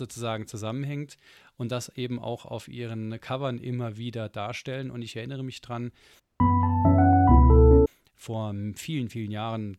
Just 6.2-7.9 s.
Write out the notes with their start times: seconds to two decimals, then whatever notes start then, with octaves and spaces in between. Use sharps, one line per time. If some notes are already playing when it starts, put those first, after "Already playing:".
6.40 F#2 E3 B3 B5
6.63 A5
6.84 F#2 E3 C#4 E5
6.98 F#5
7.13 F#5
7.27 C#2 B2 B3 E4 B5
7.50 A4
7.71 C#4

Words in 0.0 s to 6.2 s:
sozusagen zusammenhängt und das eben auch auf ihren Covern immer wieder darstellen. Und ich erinnere mich dran,